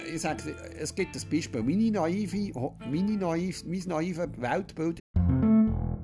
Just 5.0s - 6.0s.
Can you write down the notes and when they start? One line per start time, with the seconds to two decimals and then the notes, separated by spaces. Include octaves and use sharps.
5.16 F2
5.29 C3
5.43 A3
5.67 E1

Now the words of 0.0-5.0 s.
ich sage, es gibt ein Beispiel, meine naive, meine naiv, mein naives Weltbild